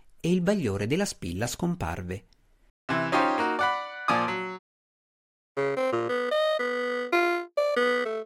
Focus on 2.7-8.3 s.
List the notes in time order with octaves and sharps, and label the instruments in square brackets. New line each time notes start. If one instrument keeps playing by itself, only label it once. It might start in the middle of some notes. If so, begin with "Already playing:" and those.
[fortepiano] C3 E3
C#4 D#4 F4 G4 C5 C#5
A#3 D#4 F#4
D5 F#5 B5
A#2 F3 D5 G#5 D6 D#6
F#3
[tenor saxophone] C#3
C4
A#2
B3
D#5
B3
F4
D5
B3
A3